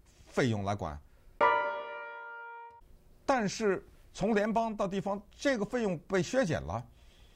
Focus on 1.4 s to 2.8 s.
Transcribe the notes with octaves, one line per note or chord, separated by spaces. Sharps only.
A#4 D5 B5